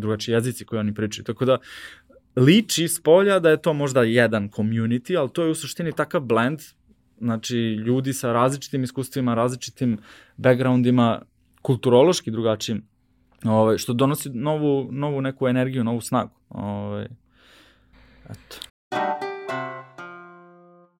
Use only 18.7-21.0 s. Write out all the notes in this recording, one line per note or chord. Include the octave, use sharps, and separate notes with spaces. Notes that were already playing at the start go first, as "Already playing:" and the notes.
G3 A3 C4 D4 D#4 F#4
G4
C3 F#4 C5 E5
F3